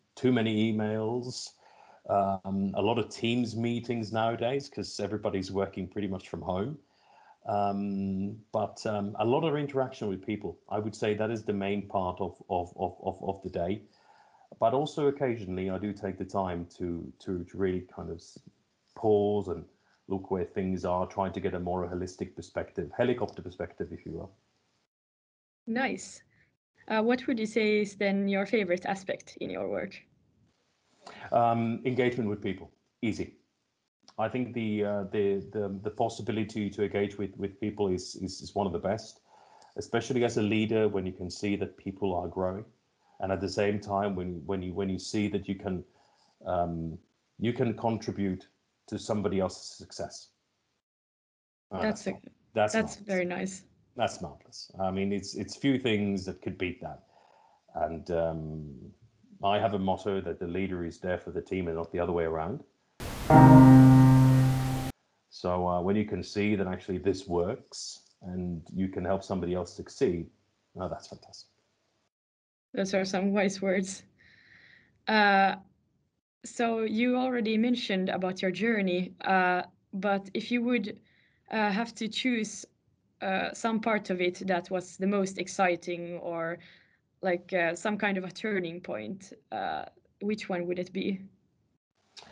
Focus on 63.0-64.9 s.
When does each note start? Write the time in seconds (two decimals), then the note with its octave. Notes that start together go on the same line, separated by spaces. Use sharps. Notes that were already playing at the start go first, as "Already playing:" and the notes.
63.30 D#3
63.34 C3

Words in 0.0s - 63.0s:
too many emails. Um, a lot of teams meetings nowadays because everybody's working pretty much from home. Um, but um, a lot of interaction with people. I would say that is the main part of, of, of, of, of the day. But also occasionally I do take the time to, to, to really kind of pause and look where things are, trying to get a more holistic perspective, helicopter perspective, if you will. Nice. Uh, what would you say is then your favorite aspect in your work? Um, engagement with people, easy. I think the, uh, the the the possibility to engage with with people is, is is one of the best, especially as a leader when you can see that people are growing, and at the same time when when you when you see that you can um, you can contribute to somebody else's success. Uh, that's that's, a, that's, that's very nice that's marvelous. I mean, it's it's few things that could beat that. And um, I have a motto that the leader is there for the team and not the other way around.